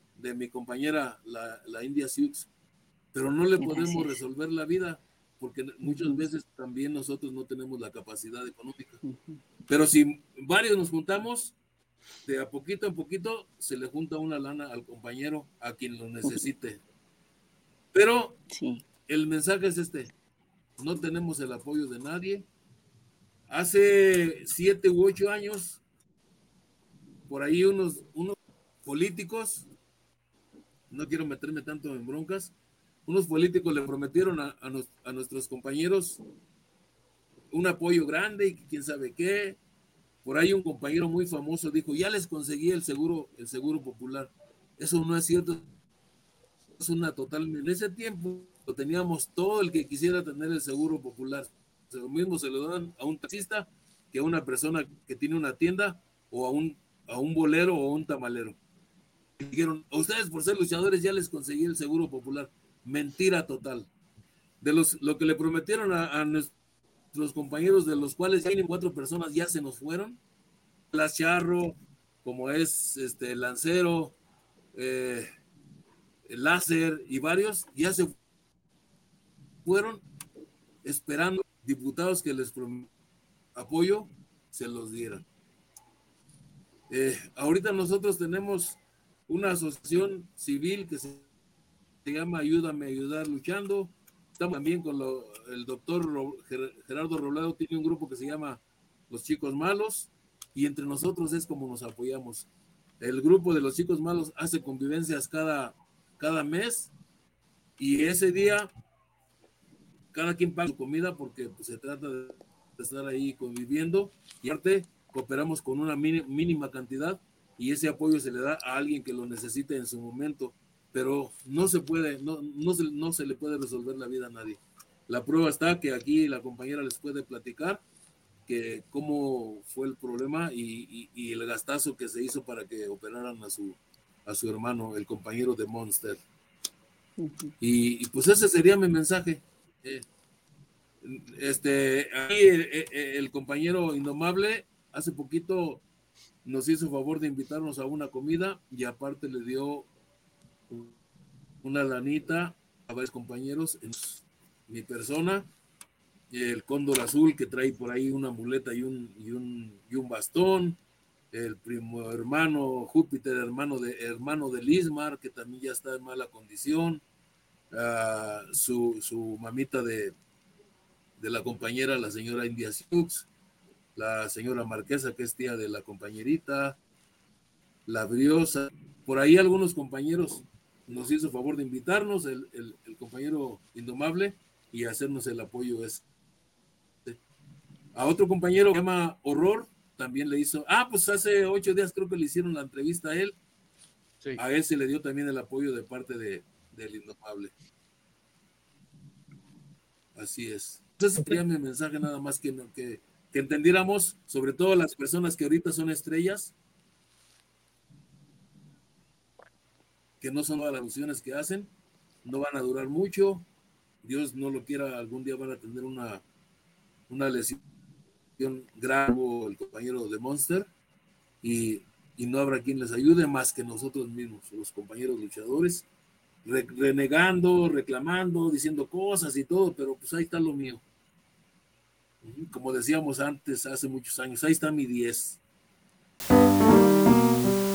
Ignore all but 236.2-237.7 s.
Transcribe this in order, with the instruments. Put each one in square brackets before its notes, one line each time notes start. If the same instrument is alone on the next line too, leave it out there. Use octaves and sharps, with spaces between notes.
[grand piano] G2 B3
A3
D#3 G3 A#3
B2 A#3
G3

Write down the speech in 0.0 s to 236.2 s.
mi compañera, la, India Sioux, pero no le podemos resolver la vida porque muchas veces también nosotros no tenemos la capacidad económica. Pero si varios nos juntamos, de a poquito a poquito se le junta una lana al compañero a quien lo necesite. Pero el mensaje es este, no tenemos el apoyo de nadie. Hace siete u ocho años, por ahí unos, unos políticos, no quiero meterme tanto en broncas, unos políticos le prometieron a, a, nuestros compañeros un apoyo grande y quién sabe qué. Por ahí un compañero muy famoso dijo, ya les conseguí el seguro, el seguro popular. Eso no es cierto, una total. En ese tiempo teníamos todo el que quisiera tener el seguro popular. Lo mismo se lo dan a un taxista que a una persona que tiene una tienda o a un, a un bolero o a un tamalero. Dijeron, a ustedes por ser luchadores ya les conseguí el seguro popular. Mentira total. De los, lo que le prometieron a, nuestros compañeros, de los cuales tienen cuatro personas ya se nos fueron. Las Charro, como es este Lancero, eh, láser y varios ya se fueron esperando diputados que les apoyo se los dieran. Eh, ahorita nosotros tenemos una asociación civil que se, llama Ayúdame a Ayudar Luchando. Estamos también con el doctor Gerardo Robledo, tiene un grupo que se llama Los Chicos Malos y entre nosotros es como nos apoyamos. El grupo de los chicos malos hace convivencias cada cada mes y ese día cada quien paga su comida porque pues, se trata de estar ahí conviviendo y aparte cooperamos con una mínima cantidad y ese apoyo se le da a alguien que lo necesite en su momento, pero no se puede, no, no, se, no se le puede resolver la vida a nadie. La prueba está que aquí la compañera les puede platicar que cómo fue el problema y, y el gastazo que se hizo para que operaran a su, a su hermano, el compañero de Monster. y, pues ese sería mi mensaje. Eh, este, ahí el, compañero indomable hace poquito nos hizo favor de invitarnos a una comida y aparte le dio una lanita a varios compañeros, en mi persona, el cóndor azul que trae por ahí una muleta y un, y un, y un bastón, el primo hermano Júpiter, hermano de, hermano de Lismar, que también ya está en mala condición, ah, su, su, mamita de, de la compañera, la señora India Sioux, la señora Marquesa, que es tía de la compañerita, la Briosa, por ahí algunos compañeros nos hizo favor de invitarnos, el, el, compañero Indomable, y hacernos el apoyo es a otro compañero que se llama Horror, también le hizo, ah, pues hace ocho días creo que le hicieron la entrevista a él. A él se le dio también el apoyo de parte de, del Indomable. Así es. Entonces sería mi mensaje nada más que, que, que entendiéramos, sobre todo las personas que ahorita son estrellas, que no son las alusiones que hacen, no van a durar mucho. Dios no lo quiera, algún día van a tener una, una lesión grave el compañero de Monster y, y, no habrá quien les ayude más que nosotros mismos, los compañeros luchadores, renegando, reclamando, diciendo cosas y todo, pero pues ahí está lo mío. Como decíamos antes, hace muchos años, ahí está mi 10.